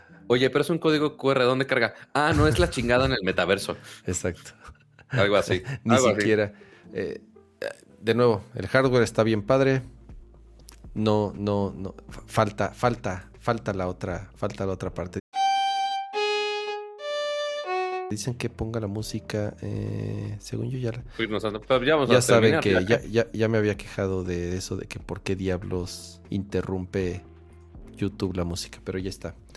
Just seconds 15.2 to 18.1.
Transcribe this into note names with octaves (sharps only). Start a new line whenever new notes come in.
G5
G#4
D5
F#4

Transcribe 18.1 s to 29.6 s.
Dicen que ponga la música. eh, según yo ya la- a- pero ya vamos Ya a saben terminar, que ya, ya, ya me había quejado de eso, de que por qué diablos interrumpe YouTube la música, pero ya está.